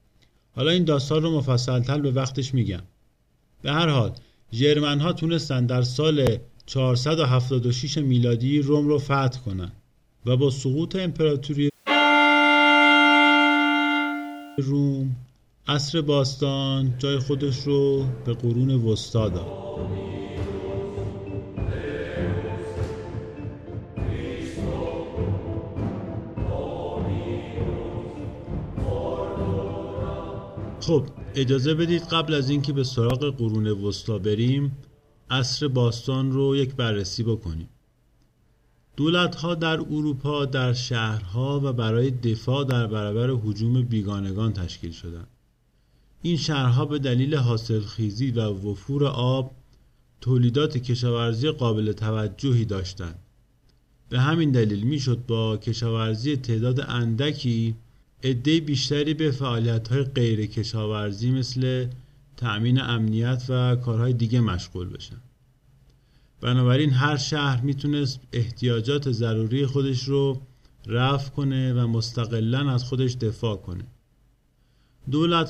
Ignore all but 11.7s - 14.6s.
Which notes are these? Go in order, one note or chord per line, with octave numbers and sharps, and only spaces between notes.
D4 F5